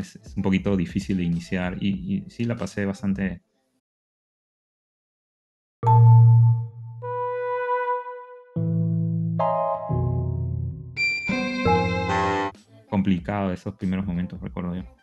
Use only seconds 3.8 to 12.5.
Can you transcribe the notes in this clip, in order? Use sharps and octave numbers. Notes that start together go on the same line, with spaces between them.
A#2 A5
B4
A2 E3
C#5 D#5 E5 G#5 A#5 C6
A#1 F2 B2 D#3
D7
G3 A3 B3 C5
F2 G#2 F3 A#4 G#5
G2